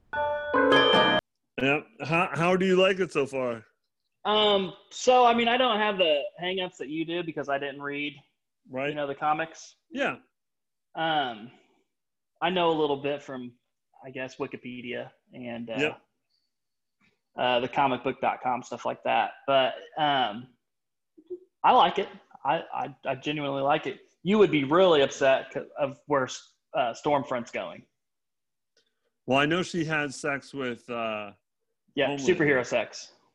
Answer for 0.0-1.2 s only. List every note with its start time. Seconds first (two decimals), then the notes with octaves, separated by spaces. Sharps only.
0.13 D5 A5 F#6
0.54 C#4 A4 B4 C5
0.72 G#4 A4 D5 D#6 G#6 G7
0.93 B1 D#4 D5 F5 A5 F#6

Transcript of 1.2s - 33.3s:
Yeah. How How do you like it so far? Um, so I mean, I don't have the hangups that you do because I didn't read, Right. you know, the comics. yeah. Um, I know a little bit from, I guess, Wikipedia and uh, Yep. uh, the comicbook.com stuff like that. But um, I like it. I, I I genuinely like it. You would be really upset of where uh, Stormfront's going. Well, I know she had sex with. uh Yeah, Homelander. superhero sex,